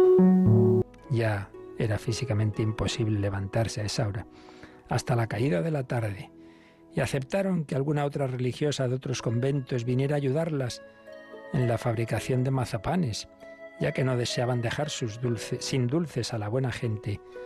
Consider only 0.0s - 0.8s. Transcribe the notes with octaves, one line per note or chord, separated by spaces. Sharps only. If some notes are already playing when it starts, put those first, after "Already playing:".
Already playing: F#4
F#3
A2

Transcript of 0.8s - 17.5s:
Ya era físicamente imposible levantarse a esa hora, hasta la caída de la tarde, y aceptaron que alguna otra religiosa de otros conventos viniera a ayudarlas en la fabricación de mazapanes, ya que no deseaban dejar sus dulces, sin dulces a la buena gente